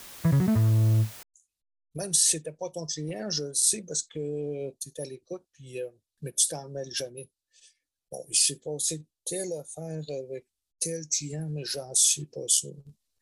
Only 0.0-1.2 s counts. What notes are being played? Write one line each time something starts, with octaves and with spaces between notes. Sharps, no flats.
E3
C#3
F#3
A3
A2